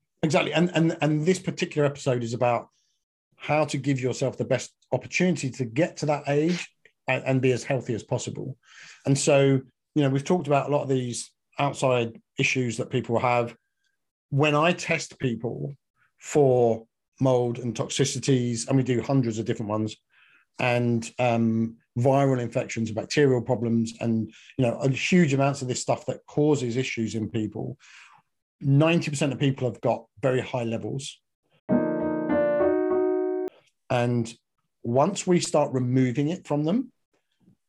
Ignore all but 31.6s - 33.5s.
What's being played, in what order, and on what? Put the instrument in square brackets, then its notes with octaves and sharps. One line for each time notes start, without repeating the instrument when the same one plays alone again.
[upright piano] D3 F3 A#3 D#4
D#4
D4 F4
D#4 F#4
D#4 F#4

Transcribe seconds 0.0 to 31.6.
exactly. And and and this particular episode is about how to give yourself the best opportunity to get to that age and, and be as healthy as possible. And so, you know, we've talked about a lot of these outside issues that people have. When I test people for mold and toxicities, and we do hundreds of different ones, and um, viral infections, and bacterial problems, and you know, huge amounts of this stuff that causes issues in people. 90% of people have got very high levels.